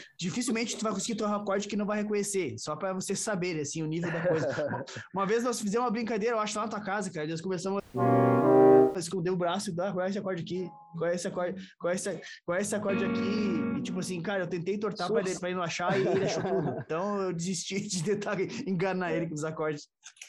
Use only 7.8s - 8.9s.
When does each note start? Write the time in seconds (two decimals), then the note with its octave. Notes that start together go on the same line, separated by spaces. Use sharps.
7.95 B2 G3 A#3 C#4 F4
8.38 C3 D#3 G3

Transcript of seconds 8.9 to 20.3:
a esconder o braço e dar qual é esse acorde aqui, qual é esse acorde, qual é esse, qual é esse acorde aqui, e tipo assim, cara, eu tentei tortar para ele, pra ele não achar e ele achou tudo. Então eu desisti de tentar enganar ele com os acordes.